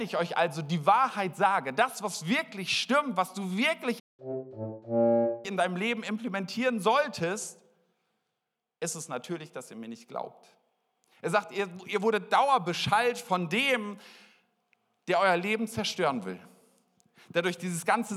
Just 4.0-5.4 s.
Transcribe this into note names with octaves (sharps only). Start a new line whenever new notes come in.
C3
A2
A#2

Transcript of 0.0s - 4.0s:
ich euch also die Wahrheit sage, das, was wirklich stimmt, was du wirklich